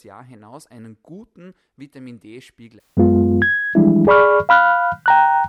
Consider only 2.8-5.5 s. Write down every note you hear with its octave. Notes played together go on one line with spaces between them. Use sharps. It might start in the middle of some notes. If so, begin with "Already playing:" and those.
F#2 G#3 B3 F4
G#6
E3 F3 G3 G#3 D4 E4
G#4 D5 B5 C#6 F6
F5 B5 F6 F#6
G5 A#5 F#6